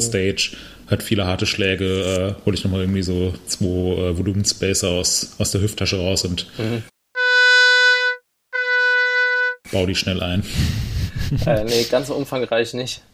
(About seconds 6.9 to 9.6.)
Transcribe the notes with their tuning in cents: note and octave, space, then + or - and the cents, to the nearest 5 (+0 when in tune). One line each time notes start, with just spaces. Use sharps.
B4 +15
B4 +10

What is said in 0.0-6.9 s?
Stage hat viele harte Schläge, äh, hole ich nochmal irgendwie so zwei äh, Volumenspacer aus, aus der Hüfttasche raus und mhm.